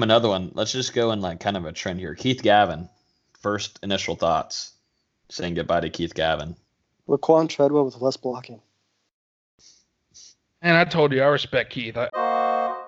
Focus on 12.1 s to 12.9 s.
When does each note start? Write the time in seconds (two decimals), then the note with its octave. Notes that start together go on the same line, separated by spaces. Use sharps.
12.13 A#3 F#4 C5 D#5